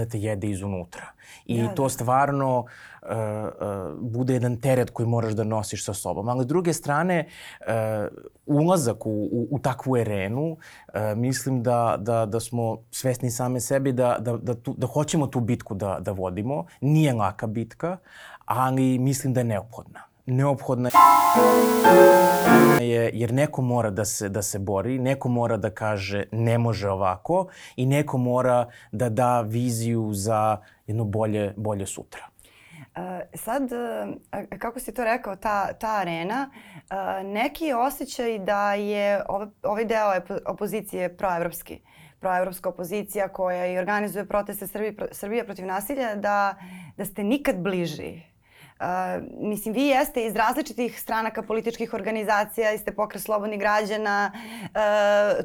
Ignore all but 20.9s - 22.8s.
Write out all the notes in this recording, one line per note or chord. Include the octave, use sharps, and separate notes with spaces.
F5 G#5 A5 B5 C6 E6
A3 B3 E4
F3 F#3 F4 G#4 A5 G6
D3 F3 A#3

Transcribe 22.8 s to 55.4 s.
je jer neko mora da se, da se bori, neko mora da kaže ne može ovako i neko mora da da viziju za jedno bolje, bolje sutra. Uh, sad, uh, kako si to rekao, ta, ta arena, neki osjećaj da je ovaj deo opozicije proevropski, proevropska opozicija koja i organizuje proteste Srbije, Srbije protiv nasilja, da, da ste nikad bliži Uh, mislim, vi jeste iz različitih stranaka političkih organizacija, ste pokret slobodnih građana, uh,